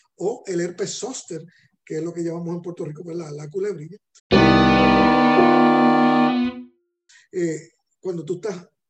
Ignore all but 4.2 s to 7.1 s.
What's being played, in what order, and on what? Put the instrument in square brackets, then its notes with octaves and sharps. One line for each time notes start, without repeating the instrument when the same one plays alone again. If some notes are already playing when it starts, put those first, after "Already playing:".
[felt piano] C2 [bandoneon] D#3 D5 [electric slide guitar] B3
[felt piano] F4